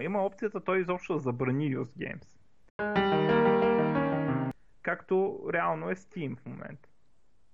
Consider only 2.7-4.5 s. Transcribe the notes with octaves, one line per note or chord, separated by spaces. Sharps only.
G#3
G3
D#3
A#3
G3
A#3
D#3
C#4
D#3
C3